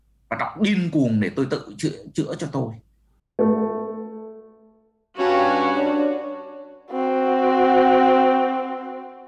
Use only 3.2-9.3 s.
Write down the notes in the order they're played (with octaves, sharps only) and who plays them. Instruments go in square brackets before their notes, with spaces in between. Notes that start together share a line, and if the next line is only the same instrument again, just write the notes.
[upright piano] A3
[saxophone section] G2 C#4 [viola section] F#4 [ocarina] F5
[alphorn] D4 [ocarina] C#5
[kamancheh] C4 F#4